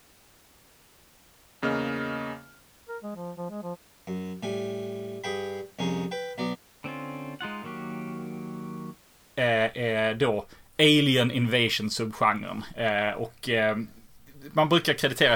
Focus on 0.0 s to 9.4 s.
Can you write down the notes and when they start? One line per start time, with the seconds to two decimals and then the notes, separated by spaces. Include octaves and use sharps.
1.62 E2 C#3 A#3 D#5 F6
2.89 A#4
3.03 G#3
3.15 F3
3.37 F3
3.50 G#3
3.63 F3
4.07 F#2
4.43 A2 G3 G#5
5.24 G2 G#4 G5 B5
5.79 C2 F2 C#4 D#4 G#4
6.11 B4 G5
6.38 B1 F#3 B3 D5
6.84 D3 C4 C#4 F4
7.41 G#3 D#4 F4 F#5
7.63 D#3 F#3 A#3 F#4 G4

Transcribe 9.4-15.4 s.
eh, då Alien Invasion subgenren. Eh, och eh, man brukar kreditera